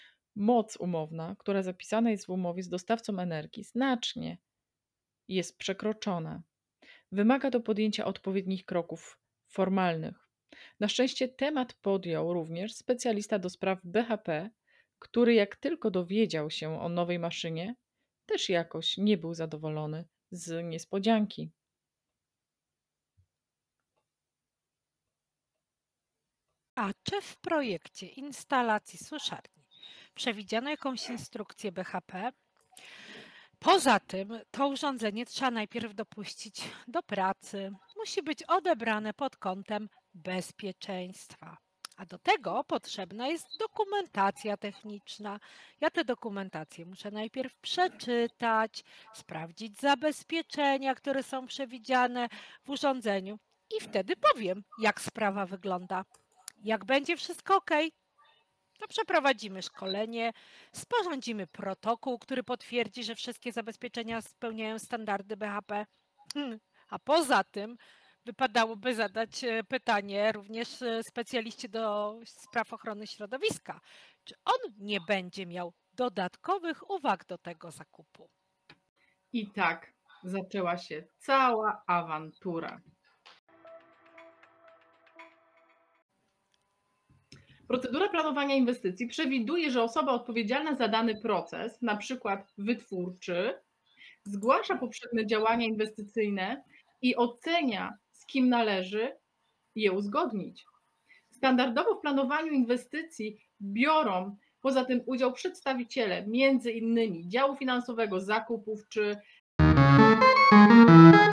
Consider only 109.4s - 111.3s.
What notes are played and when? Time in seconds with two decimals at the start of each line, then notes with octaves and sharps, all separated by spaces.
109.59 D#2
109.77 C#3
109.99 A3
110.21 C5
110.36 C#6
110.52 G#3
110.70 A#3
110.88 E3
111.13 G#4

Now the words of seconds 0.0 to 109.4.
Moc umowna, która zapisana jest w umowie z dostawcą energii, znacznie jest przekroczona. Wymaga to podjęcia odpowiednich kroków formalnych. Na szczęście temat podjął również specjalista do spraw BHP, który jak tylko dowiedział się o nowej maszynie, też jakoś nie był zadowolony z niespodzianki. A czy w projekcie instalacji suszarni przewidziano jakąś instrukcję BHP? Poza tym to urządzenie trzeba najpierw dopuścić do pracy. Musi być odebrane pod kątem bezpieczeństwa. A do tego potrzebna jest dokumentacja techniczna. Ja tę dokumentację muszę najpierw przeczytać, sprawdzić zabezpieczenia, które są przewidziane w urządzeniu i wtedy powiem, jak sprawa wygląda. Jak będzie wszystko ok, to przeprowadzimy szkolenie, sporządzimy protokół, który potwierdzi, że wszystkie zabezpieczenia spełniają standardy BHP. Hmm, a poza tym wypadałoby zadać e, pytanie również e, specjaliście do spraw ochrony środowiska, czy on nie będzie miał dodatkowych uwag do tego zakupu. I tak zaczęła się cała awantura. Procedura planowania inwestycji przewiduje, że osoba odpowiedzialna za dany proces, na przykład wytwórczy, zgłasza poprzednie działania inwestycyjne i ocenia, z kim należy je uzgodnić. Standardowo w planowaniu inwestycji biorą poza tym udział przedstawiciele między innymi działu finansowego, zakupów czy